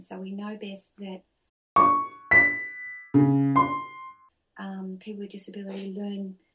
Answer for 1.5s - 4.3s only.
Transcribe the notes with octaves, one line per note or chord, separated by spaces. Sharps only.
C#6
B6
C#3
C6